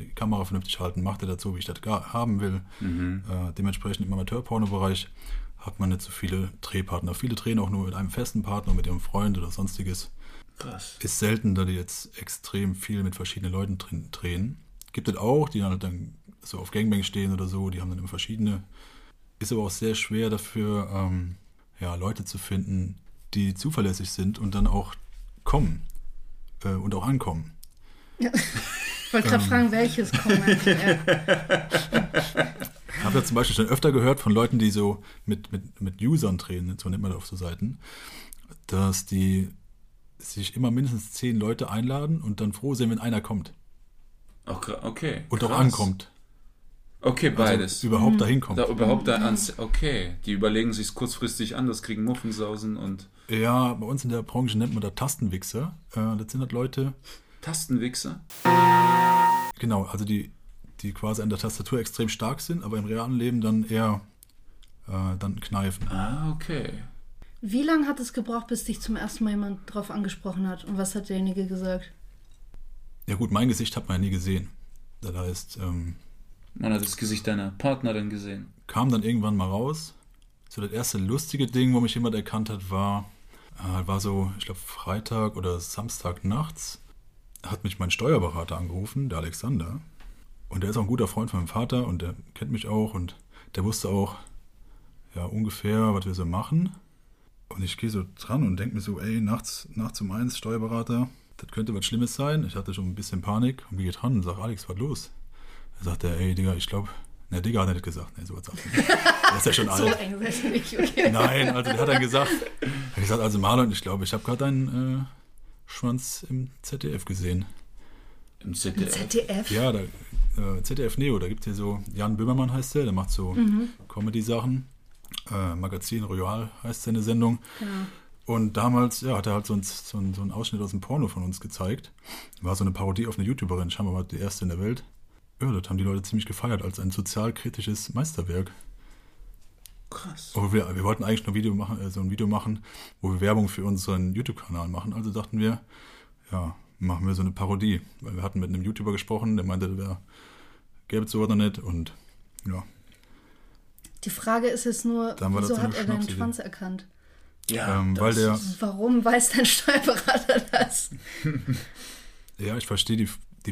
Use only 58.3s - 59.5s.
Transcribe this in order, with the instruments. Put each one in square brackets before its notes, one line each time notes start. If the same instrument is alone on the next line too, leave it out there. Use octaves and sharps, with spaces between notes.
[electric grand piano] B2 F3 [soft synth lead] A#5